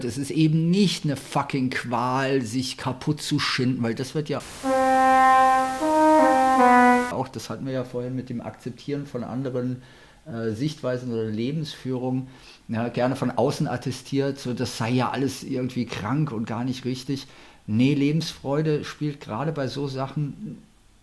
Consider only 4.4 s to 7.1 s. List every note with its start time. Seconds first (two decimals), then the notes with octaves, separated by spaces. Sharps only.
4.65 C4
5.81 D#4
6.19 C4
6.58 B3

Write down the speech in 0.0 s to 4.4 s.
Es ist eben nicht eine fucking Qual, sich kaputt zu schinden, weil das wird ja